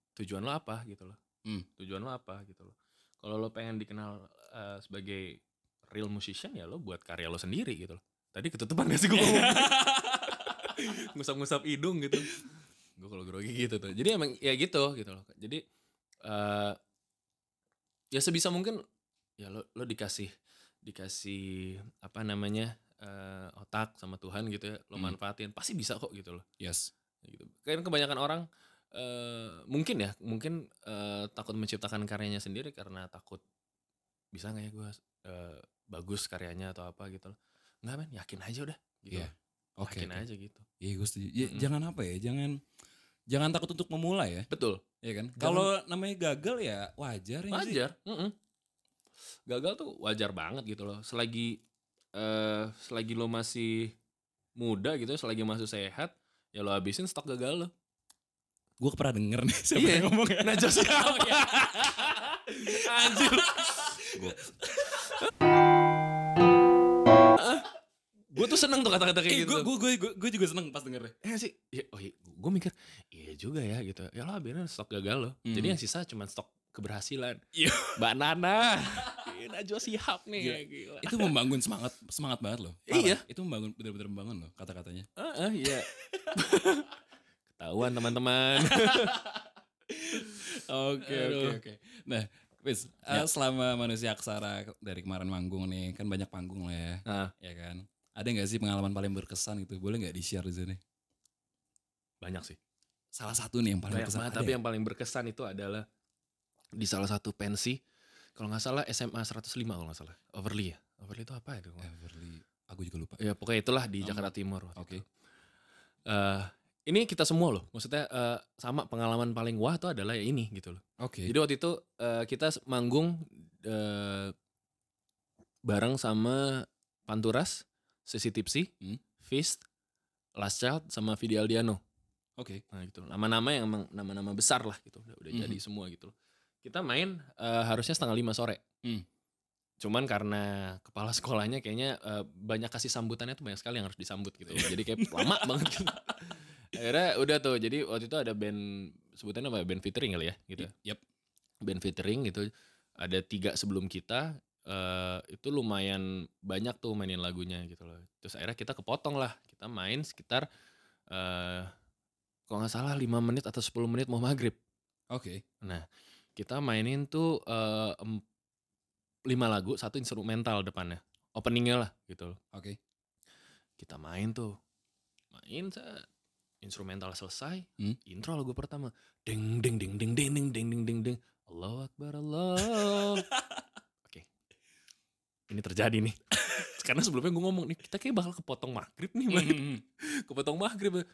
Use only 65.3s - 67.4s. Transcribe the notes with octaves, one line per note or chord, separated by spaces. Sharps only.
D#3 F4 F#5 B5
G5 D6 C7
F3 B3
E4 C#5 F5 G5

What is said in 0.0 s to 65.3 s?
Tujuan lo apa gitu loh. Hmm. Tujuan lo apa gitu loh. Kalau lo pengen dikenal eh, sebagai real musician ya lo buat karya lo sendiri gitu loh. Tadi ketutupan gak sih gue ngomong? Ngusap-ngusap hidung gitu. Gue kalau grogi gitu tuh. Jadi emang ya gitu gitu loh. Jadi eh ya sebisa mungkin ya lo lo dikasih dikasih apa namanya eh, otak sama Tuhan gitu ya lo Hmm. manfaatin pasti bisa kok gitu loh Yes. gitu. Kan kebanyakan orang eh mungkin ya, mungkin eh, takut menciptakan karyanya sendiri karena takut bisa nggak ya gue eh, bagus karyanya atau apa gitu loh. Nggak men, yakin aja udah gitu. Iya. loh. Oke. yakin oke. aja gitu. Iya gue setuju. Ya, Mm-mm. Jangan apa ya, jangan jangan takut untuk memulai ya. Betul. Iya kan? Kalau namanya gagal ya wajar ya nggak sih? Wajar. mm-mm. Gagal tuh wajar banget gitu loh. Selagi eh selagi lo masih muda gitu, selagi masih sehat, ya lo habisin stok gagal lo. Gue pernah denger nih siapa Iya. yang ngomong ya. Najwa siapa? Anjir. Gue